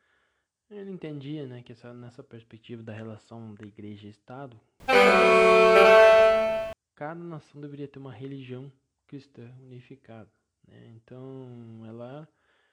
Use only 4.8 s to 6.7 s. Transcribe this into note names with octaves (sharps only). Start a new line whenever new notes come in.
C4
G3 B3
F#3 A3
G3
A3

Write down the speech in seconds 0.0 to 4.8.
Ele entendia né, que essa, nessa perspectiva da relação da igreja e Estado,